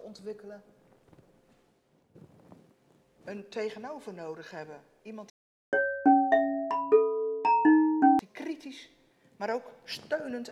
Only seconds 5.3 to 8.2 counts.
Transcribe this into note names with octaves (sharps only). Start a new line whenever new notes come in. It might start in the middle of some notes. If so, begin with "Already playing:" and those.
C#5
C#4
E5
B5
A4
A#5
D#4
C#4